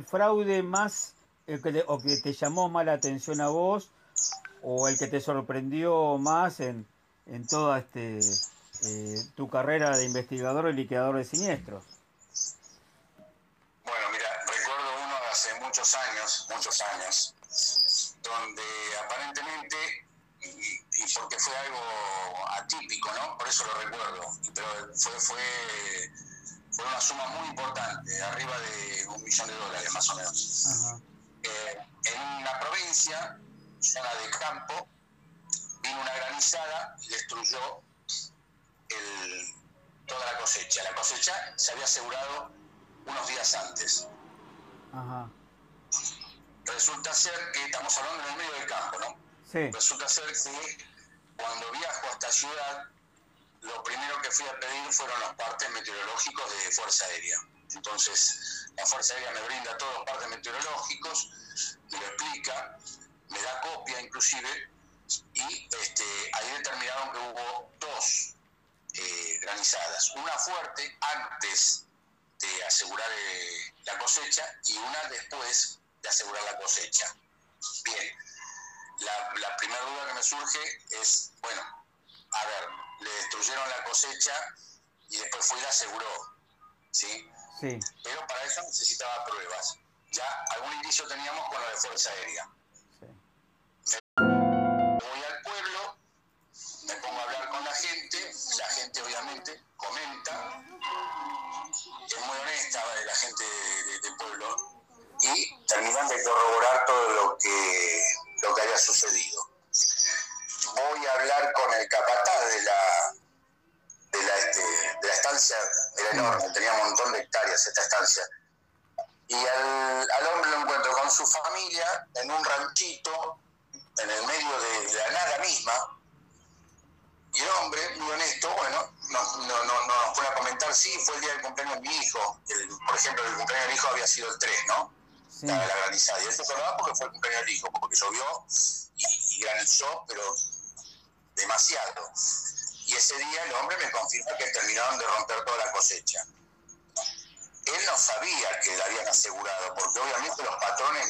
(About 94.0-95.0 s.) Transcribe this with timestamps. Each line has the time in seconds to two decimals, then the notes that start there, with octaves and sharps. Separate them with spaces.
94.18 A2 F3 B3 F6
94.29 F#5
94.41 F5
94.53 F#5
94.64 F5
94.79 F5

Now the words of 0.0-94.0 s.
fraude más o que te llamó más la atención a vos o el que te sorprendió más en, en toda este, eh, tu carrera de investigador y liquidador de siniestros? Bueno, mira, recuerdo uno de hace muchos años, muchos años, donde aparentemente, y, porque fue algo atípico, ¿no? Por eso lo recuerdo, pero fue, fue, fue una suma muy importante, arriba de un millón de dólares más o menos. Eh, en una provincia, zona de campo, vino una granizada y destruyó toda la cosecha. La cosecha se había asegurado unos días antes. Resulta ser que estamos hablando en el medio del campo, ¿no? Sí. Resulta ser que cuando viajo a esta ciudad, lo primero que fui a pedir fueron los partes meteorológicos de Fuerza Aérea. Entonces, la Fuerza Aérea me brinda todos los partes meteorológicos, me lo explica, me da copia inclusive, y este, ahí determinaron que hubo dos eh, granizadas, una fuerte antes de asegurar eh, la cosecha y una después de asegurar la cosecha. Bien, la, la primera duda que me surge es, bueno, a ver, le destruyeron la cosecha y después fue y la aseguró, ¿sí? Sí. Pero para eso necesitaba pruebas. Ya algún indicio teníamos con lo de Fuerza Aérea. Me